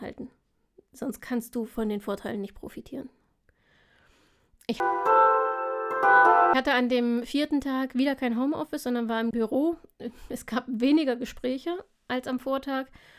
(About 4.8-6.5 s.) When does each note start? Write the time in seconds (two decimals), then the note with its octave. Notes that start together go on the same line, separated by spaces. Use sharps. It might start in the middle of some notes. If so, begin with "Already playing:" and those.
Already playing: F4 G4 B4
5.05 A4 C5
5.91 C5
6.03 G4 B4
6.25 F4 A4